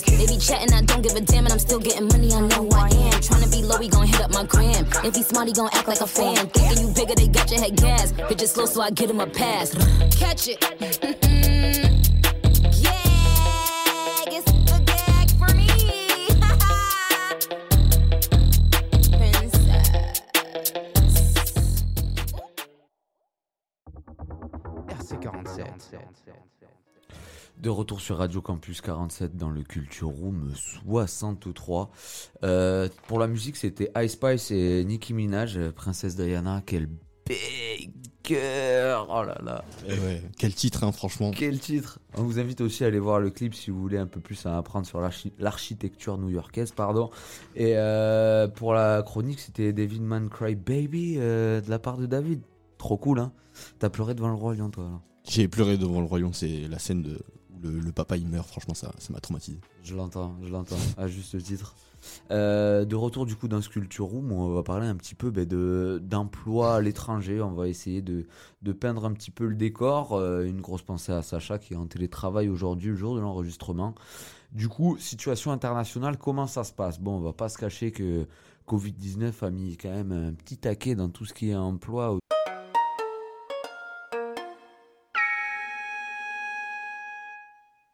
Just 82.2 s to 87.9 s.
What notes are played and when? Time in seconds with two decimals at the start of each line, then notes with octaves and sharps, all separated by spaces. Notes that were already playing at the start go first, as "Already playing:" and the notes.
82.31 D#5
82.46 F#3
82.75 A#5
82.99 A4
83.50 C#5
83.64 F5
84.12 A#3
84.37 F4
85.15 G#5 E6 A#6 C#7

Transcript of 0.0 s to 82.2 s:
They be chatting, I don't give a damn, and I'm still getting money, I know I am. Tryna be low, he gon' hit up my gram. If he smart, he gon' act like a fan. Thinking you bigger, they got your head gas. Bitches slow, so I get him a pass. Catch it. Gag, it's gag for me. RC47. De retour sur Radio Campus 47 dans le Culture Room 63. Euh, pour la musique, c'était Ice Spice et Nicki Minaj, Princesse Diana. Quel banger Oh là là Eh ouais, quel titre, hein, franchement. Quel titre On vous invite aussi à aller voir le clip si vous voulez un peu plus en apprendre sur l'archi- l'architecture new-yorkaise, pardon. Et euh, pour la chronique, c'était David Man Cry Baby euh, de la part de David. Trop cool, hein T'as pleuré devant le roi lion, toi là J'ai pleuré devant le royaume, c'est la scène de, le, papa il meurt, franchement ça ça m'a traumatisé. Je l'entends, je l'entends, à juste titre. Euh, de retour du coup dans Sculpture Room, on va parler un petit peu ben, de d'emploi à l'étranger. On va essayer de, de peindre un petit peu le décor. Euh, une grosse pensée à Sacha qui est en télétravail aujourd'hui, le jour de l'enregistrement. Du coup, situation internationale, comment ça se passe? Bon, on va pas se cacher que Covid-19 a mis quand même un petit taquet dans tout ce qui est emploi au